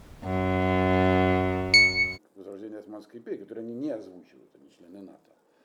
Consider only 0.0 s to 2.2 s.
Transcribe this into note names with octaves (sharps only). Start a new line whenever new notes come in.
F#2
C#7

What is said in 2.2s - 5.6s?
возрождения Османской империи, которые они не озвучивают, они члены НАТО.